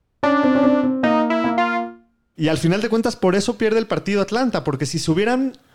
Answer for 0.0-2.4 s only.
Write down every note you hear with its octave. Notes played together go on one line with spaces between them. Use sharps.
C#4 D4
C4
C#4
C4
C4
A#3 D#4
E4
A#3
F4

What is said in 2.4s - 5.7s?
Y al final de cuentas, por eso pierde el partido Atlanta, porque si se hubieran,